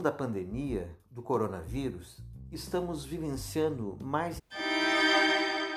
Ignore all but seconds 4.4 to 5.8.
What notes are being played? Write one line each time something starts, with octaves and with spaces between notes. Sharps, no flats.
D#4 E4 G4 G5 G6 A6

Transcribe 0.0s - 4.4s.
da pandemia do coronavírus, estamos vivenciando mais